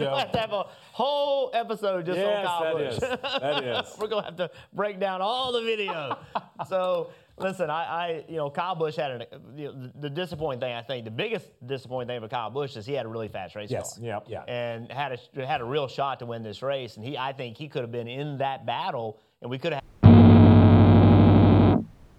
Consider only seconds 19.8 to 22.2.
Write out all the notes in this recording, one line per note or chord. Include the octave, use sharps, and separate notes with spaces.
A1 G2 A#3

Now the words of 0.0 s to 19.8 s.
gonna have to have a whole episode just Yes, on Kyle that Busch. is. That is. We're gonna have to break down all the video. so listen, I, I, you know, Kyle Busch had an, you know, the, the disappointing thing. I think the biggest disappointing thing about Kyle Busch is he had a really fast race Yes. car. Yep. Yeah. and had a had a real shot to win this race. And he, I think, he could have been in that battle, and we could have